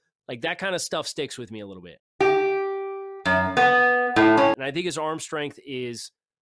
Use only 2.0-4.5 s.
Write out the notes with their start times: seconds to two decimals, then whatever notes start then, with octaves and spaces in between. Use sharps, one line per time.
2.20 G4
3.25 F#2
3.57 B3
4.16 A2
4.37 C#4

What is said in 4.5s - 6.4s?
And I think his arm strength is